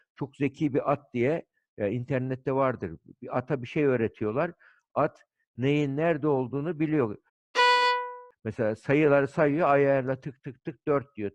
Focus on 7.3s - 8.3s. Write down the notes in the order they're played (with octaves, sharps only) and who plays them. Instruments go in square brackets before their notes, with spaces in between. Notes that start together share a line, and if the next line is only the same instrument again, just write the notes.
[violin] B4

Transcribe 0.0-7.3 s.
çok zeki bir at diye e, internette vardır. Bir ata bir şey öğretiyorlar. At neyin nerede olduğunu biliyor.